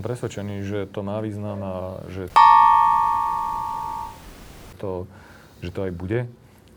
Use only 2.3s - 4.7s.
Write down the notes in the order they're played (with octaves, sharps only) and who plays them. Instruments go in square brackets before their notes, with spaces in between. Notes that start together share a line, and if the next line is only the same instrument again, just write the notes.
[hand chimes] A5 A#5 C#6 D6